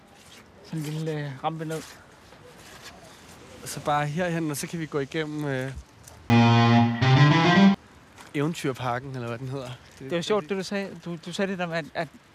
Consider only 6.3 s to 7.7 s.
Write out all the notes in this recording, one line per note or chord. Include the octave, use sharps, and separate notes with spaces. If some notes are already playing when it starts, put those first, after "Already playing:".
Already playing: A#2
C3
D3
E3
F3
G3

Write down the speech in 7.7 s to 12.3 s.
Eventyrparken, eller hvad den hedder. Det var sjovt, det du sagde. Du, du sagde det der med, at, at